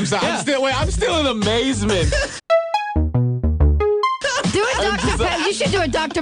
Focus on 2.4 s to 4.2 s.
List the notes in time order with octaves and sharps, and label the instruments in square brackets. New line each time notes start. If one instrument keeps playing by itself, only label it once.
[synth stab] E5
G#5
D#2
B2
D#2
D2
G#4
C6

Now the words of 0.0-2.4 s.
I'm sorry. I'm still wait. I'm still in amazement.